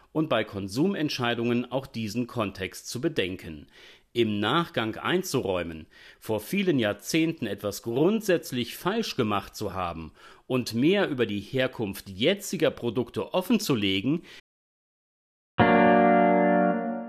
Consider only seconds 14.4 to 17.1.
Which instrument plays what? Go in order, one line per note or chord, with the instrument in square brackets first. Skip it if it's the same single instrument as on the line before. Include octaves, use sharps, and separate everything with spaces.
[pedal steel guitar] F#3 A#3 D4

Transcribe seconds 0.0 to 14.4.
und bei Konsumentscheidungen auch diesen Kontext zu bedenken. Im Nachgang einzuräumen, vor vielen Jahrzehnten etwas grundsätzlich falsch gemacht zu haben und mehr über die Herkunft jetziger Produkte offenzulegen,